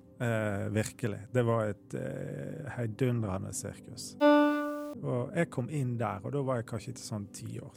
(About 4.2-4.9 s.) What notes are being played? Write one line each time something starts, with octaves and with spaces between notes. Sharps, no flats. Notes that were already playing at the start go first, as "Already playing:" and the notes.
Already playing: D4